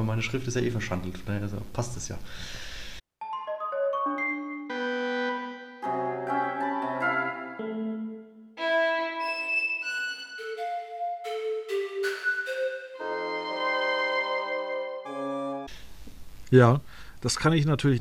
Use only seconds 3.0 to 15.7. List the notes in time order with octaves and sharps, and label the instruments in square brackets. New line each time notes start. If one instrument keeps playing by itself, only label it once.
[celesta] A5
C6
D#5
D#6
C#5
C#6
D4
C7
[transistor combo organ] B3 B4 G5
[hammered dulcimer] C3 F#3 G#4
C#4 E5 G5
A5 B5
C3
E4 F5
[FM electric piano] A3
[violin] E4
E7
F#6
[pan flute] A4
F5
A4
G4
F#6
C5
[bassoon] F2 [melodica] D#4 [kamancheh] C6
[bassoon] G3 [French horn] C5
[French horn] C#3 [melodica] G#5 D6